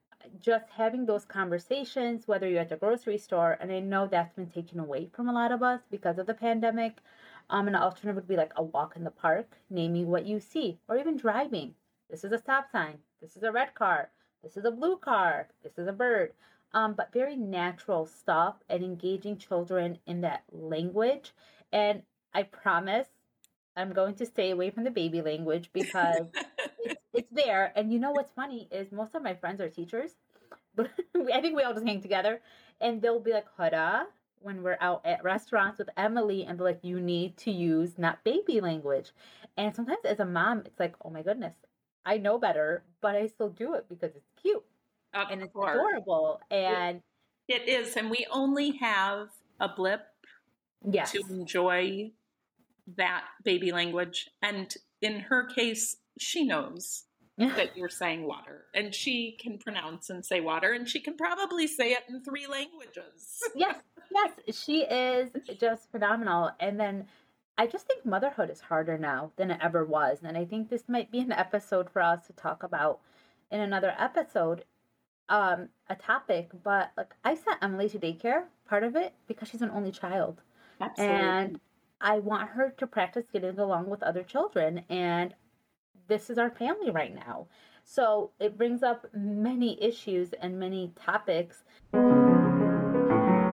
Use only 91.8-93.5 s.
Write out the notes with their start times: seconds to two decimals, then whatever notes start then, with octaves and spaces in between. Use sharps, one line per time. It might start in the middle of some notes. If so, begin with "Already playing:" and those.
91.94 G#3 B3
92.11 C#3
92.27 F3
92.43 C#3
92.60 G#3
92.77 C#3
92.94 B3
93.10 A2
93.27 F#3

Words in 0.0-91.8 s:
just having those conversations, whether you're at the grocery store, and I know that's been taken away from a lot of us because of the pandemic. Um, an alternative would be like a walk in the park, naming what you see, or even driving. This is a stop sign. This is a red car. This is a blue car. This is a bird. Um, but very natural stuff and engaging children in that language. And I promise I'm going to stay away from the baby language because it's, it's there. And you know what's funny is most of my friends are teachers. But I think we all just hang together and they'll be like, Huda, when we're out at restaurants with Emily and they're like, you need to use not baby language. And sometimes as a mom, it's like, oh my goodness, I know better, but I still do it because it's cute of and it's course. adorable. And It is. And we only have a blip yes, to enjoy that baby language. And in her case, she knows that you're saying water and she can pronounce and say water and she can probably say it in three languages. yes, yes, she is just phenomenal. And then I just think motherhood is harder now than it ever was. And I think this might be an episode for us to talk about in another episode, um, a topic. But like I sent Emily to daycare, part of it, because she's an only child. Absolutely. And I want her to practice getting along with other children. And this is our family right now. So it brings up many issues and many topics.